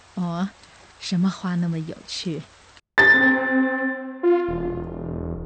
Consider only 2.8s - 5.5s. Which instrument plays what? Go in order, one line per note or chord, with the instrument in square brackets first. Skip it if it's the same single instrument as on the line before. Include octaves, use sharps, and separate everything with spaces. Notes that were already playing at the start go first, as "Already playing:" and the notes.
[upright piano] A6
[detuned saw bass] C4
F4
E1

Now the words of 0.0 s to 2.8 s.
哦，什么话那么有趣？